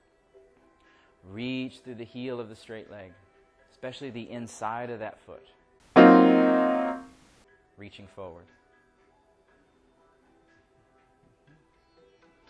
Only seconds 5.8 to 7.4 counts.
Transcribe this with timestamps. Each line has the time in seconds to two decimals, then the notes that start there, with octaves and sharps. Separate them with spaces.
5.96 F#3 A#3 C4 D#4 F4